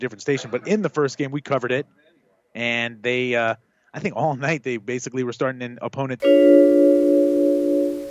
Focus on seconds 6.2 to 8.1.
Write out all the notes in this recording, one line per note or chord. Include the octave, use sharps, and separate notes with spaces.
D4 F4 G#4 B4 C#5